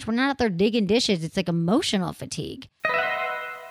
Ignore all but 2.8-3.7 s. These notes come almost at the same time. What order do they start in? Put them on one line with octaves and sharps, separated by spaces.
D#5 B4 E5 F#5 C6